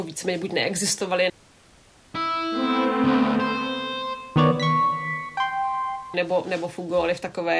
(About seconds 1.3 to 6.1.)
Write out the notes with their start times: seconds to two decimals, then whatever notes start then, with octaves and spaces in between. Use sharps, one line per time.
2.15 E4
2.52 A3 B3 C4
3.04 D2
3.40 C5
4.36 D#3 B3 C#5 D5
4.60 C#6 B6
5.37 G5 C6